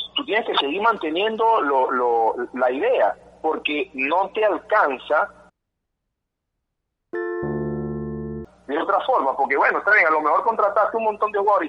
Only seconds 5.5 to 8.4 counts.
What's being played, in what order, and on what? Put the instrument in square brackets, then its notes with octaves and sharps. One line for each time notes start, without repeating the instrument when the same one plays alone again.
[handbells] F4 A4 A6
[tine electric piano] D2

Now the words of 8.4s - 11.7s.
de otra forma, porque bueno, está bien, a lo mejor contrataste un montón de jugadores